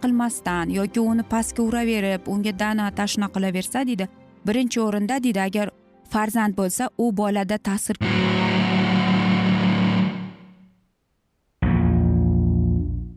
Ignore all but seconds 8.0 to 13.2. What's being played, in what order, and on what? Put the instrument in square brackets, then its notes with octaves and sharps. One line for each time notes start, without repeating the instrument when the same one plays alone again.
[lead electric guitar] A2 F#3
[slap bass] A#1 E2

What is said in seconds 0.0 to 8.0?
qilmasdan yoki uni pastga uraverib unga dana tashna qilaversa deydi birinchi o'rinda deydi agar farzand bo'lsa u bolada ta'sir